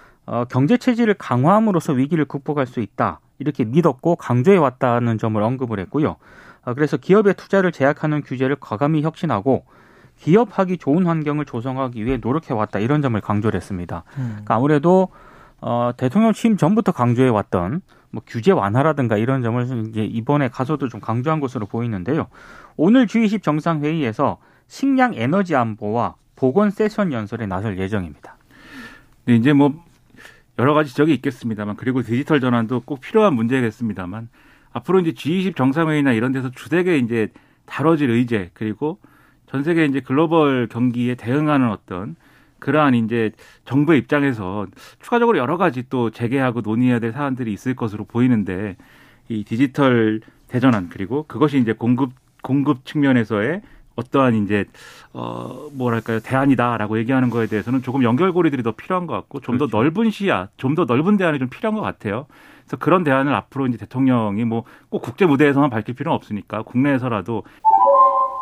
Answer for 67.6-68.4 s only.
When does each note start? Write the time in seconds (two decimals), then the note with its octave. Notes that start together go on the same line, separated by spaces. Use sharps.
67.65 A5
67.72 G5
67.79 B5
67.86 C#5
67.93 C6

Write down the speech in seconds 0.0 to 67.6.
어, 경제 체질을 강화함으로써 위기를 극복할 수 있다 이렇게 믿었고 강조해 왔다는 점을 언급을 했고요. 어, 그래서 기업의 투자를 제약하는 규제를 과감히 혁신하고 기업하기 좋은 환경을 조성하기 위해 노력해 왔다 이런 점을 강조를 했습니다. 음. 그러니까 아무래도 어, 대통령 취임 전부터 강조해 왔던 뭐 규제 완화라든가 이런 점을 이제 이번에 가서도 좀 강조한 것으로 보이는데요. 오늘 G20 정상회의에서 식량 에너지 안보와 보건 세션 연설에 나설 예정입니다. 네, 이제 뭐 여러 가지 지적이 있겠습니다만 그리고 디지털 전환도 꼭 필요한 문제겠습니다만 앞으로 이제 G20 정상회의나 이런 데서 주되게 이제 다뤄질 의제 그리고 전 세계 이제 글로벌 경기에 대응하는 어떤 그러한 이제 정부의 입장에서 추가적으로 여러 가지 또 재개하고 논의해야 될 사안들이 있을 것으로 보이는데 이 디지털 대전환 그리고 그것이 이제 공급 공급 측면에서의 어떠한 이제 어 뭐랄까요 대안이다라고 얘기하는 거에 대해서는 조금 연결고리들이 더 필요한 것 같고 좀더 그렇죠. 넓은 시야, 좀 더 넓은 대안이 좀 필요한 것 같아요. 그래서 그런 대안을 앞으로 이제 대통령이 뭐 꼭 국제 무대에서만 밝힐 필요는 없으니까 국내에서라도